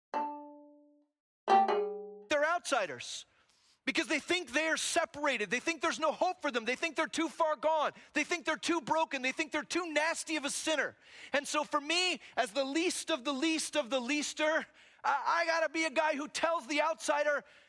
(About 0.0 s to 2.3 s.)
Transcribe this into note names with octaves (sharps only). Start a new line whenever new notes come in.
D4
A3 G4
G3 G#4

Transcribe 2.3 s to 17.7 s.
they're outsiders because they think they're separated. They think there's no hope for them. They think they're too far gone. They think they're too broken. They think they're too nasty of a sinner. And so, for me, as the least of the least of the leaster, I, I got to be a guy who tells the outsider,